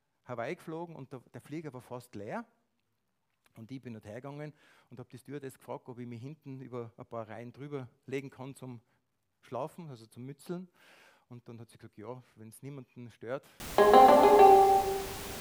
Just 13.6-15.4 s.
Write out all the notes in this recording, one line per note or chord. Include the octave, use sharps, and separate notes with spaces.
G#3
C4
D4
G#4
G4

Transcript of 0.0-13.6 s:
Hawaii geflogen und der, der Flieger war fast leer. Und ich bin dort hergegangen und habe die Stewardess gefragt, ob ich mich hinten über ein paar Reihen drüber legen kann zum Schlafen, also zum Mützeln. Und dann hat sie gesagt, ja, wenn es niemanden stört.